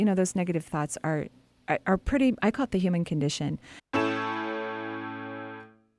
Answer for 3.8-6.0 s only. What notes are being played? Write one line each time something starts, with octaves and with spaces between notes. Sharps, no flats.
A2 C#4 E4 A4 E7